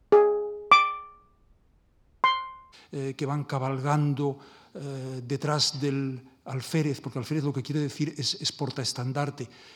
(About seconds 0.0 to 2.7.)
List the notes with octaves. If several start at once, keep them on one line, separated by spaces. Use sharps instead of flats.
G#4
D6
C6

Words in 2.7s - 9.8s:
eh, que van cabalgando eh, detrás del alférez, porque alférez lo que quiere decir es, es portaestandarte,